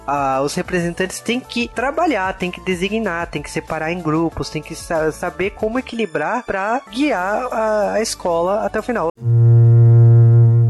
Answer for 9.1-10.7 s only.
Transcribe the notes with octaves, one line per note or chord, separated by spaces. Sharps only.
A#2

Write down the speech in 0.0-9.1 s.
Ah, os representantes têm que trabalhar, tem que designar, tem que separar em grupos, tem que sa saber como equilibrar para guiar a, a, escola até o final.